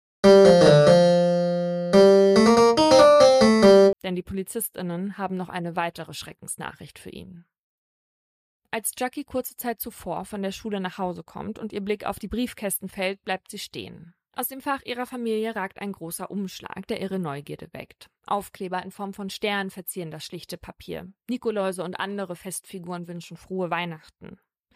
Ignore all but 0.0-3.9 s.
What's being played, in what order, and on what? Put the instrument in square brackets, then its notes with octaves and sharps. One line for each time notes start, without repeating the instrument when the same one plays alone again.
[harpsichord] G3
F3
D#3
D3
F3
G3
A3
A#3
A#3
D#4
C4
D4
C4
A3
G3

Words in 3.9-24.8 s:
Denn die PolizistInnen haben noch eine weitere Schreckensnachricht für ihn. Als Jackie kurze Zeit zuvor von der Schule nach Hause kommt und ihr Blick auf die Briefkästen fällt, bleibt sie stehen. Aus dem Fach ihrer Familie ragt ein großer Umschlag, der ihre Neugierde weckt. Aufkleber in Form von Sternen verzieren das schlichte Papier. Nikoläuse und andere Festfiguren wünschen frohe Weihnachten.